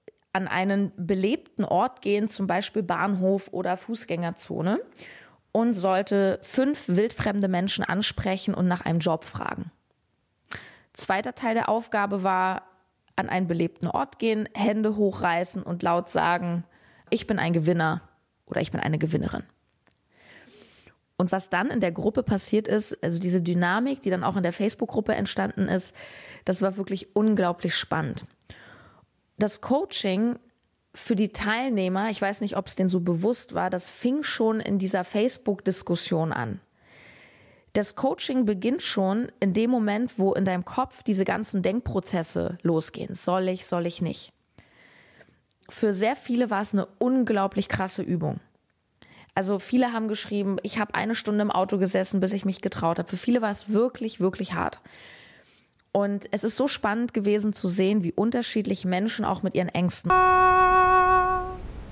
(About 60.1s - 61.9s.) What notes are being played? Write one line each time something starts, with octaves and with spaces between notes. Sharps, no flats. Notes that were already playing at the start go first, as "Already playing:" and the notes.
Already playing: F#4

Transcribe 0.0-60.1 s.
an einen belebten Ort gehen, zum Beispiel Bahnhof oder Fußgängerzone, und sollte fünf wildfremde Menschen ansprechen und nach einem Job fragen. Zweiter Teil der Aufgabe war, an einen belebten Ort gehen, Hände hochreißen und laut sagen, ich bin ein Gewinner oder ich bin eine Gewinnerin. Und was dann in der Gruppe passiert ist, also diese Dynamik, die dann auch in der Facebook-Gruppe entstanden ist, das war wirklich unglaublich spannend. Das Coaching für die Teilnehmer, ich weiß nicht, ob es denen so bewusst war, das fing schon in dieser Facebook-Diskussion an. Das Coaching beginnt schon in dem Moment, wo in deinem Kopf diese ganzen Denkprozesse losgehen. Soll ich, soll ich nicht? Für sehr viele war es eine unglaublich krasse Übung. Also viele haben geschrieben, ich habe eine Stunde im Auto gesessen, bis ich mich getraut habe. Für viele war es wirklich, wirklich hart. Und es ist so spannend gewesen zu sehen, wie unterschiedlich Menschen auch mit ihren Ängsten